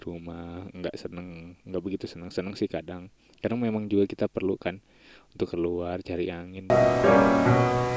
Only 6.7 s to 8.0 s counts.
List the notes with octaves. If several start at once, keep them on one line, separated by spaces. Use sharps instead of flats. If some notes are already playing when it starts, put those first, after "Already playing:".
Already playing: B2 G3 A#3 C#4 D#5 E5
G3 A#3 C#4 C#5
B2